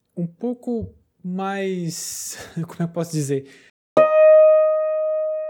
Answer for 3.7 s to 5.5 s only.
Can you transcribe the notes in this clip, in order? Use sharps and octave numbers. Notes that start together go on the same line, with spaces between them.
D#5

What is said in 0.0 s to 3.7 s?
um pouco mais. Como eu posso dizer?